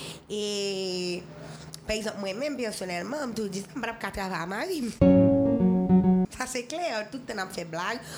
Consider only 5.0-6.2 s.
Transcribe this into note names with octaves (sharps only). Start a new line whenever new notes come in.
F#3 C#4 C#5
A2
A2
A#3
F#3
C#4
F#3
F#3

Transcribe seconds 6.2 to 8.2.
Sa se kler, tout an ap fè blag.